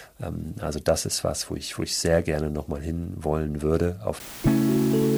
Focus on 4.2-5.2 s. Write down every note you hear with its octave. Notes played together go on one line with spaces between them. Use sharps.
C#3 A3 C#4 E4
F#4
A4